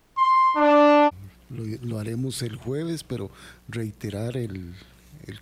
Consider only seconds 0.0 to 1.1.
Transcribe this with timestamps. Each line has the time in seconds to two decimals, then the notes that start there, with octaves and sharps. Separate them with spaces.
0.17 C6
0.56 D4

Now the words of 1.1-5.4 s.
lo, haremos el jueves, pero reiterar el, el